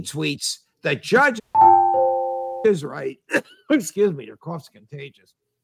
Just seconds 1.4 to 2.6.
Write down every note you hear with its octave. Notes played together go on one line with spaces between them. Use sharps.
A5
F4 G5
C5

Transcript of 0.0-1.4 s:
tweets, "The judge